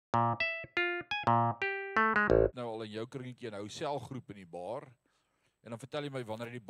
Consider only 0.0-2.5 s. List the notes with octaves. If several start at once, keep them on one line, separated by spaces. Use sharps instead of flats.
A#2
E5
F4
G#5
A#2
G4
A3
G#3
A1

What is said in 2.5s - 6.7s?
nou al in jou kringetjie en hou selgroep in die bar. En dan vertel jy my wanneer het die